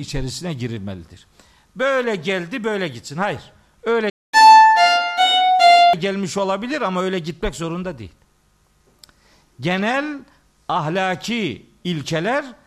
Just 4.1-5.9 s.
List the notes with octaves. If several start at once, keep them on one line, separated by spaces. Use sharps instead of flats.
A5
F5
F#5
F5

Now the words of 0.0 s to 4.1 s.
içerisine girilmelidir. Böyle geldi böyle gitsin. Hayır. Öyle